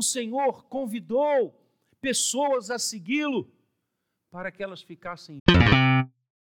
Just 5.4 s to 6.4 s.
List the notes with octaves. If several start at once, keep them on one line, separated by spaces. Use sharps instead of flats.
F3
F2
A#2
G2
C3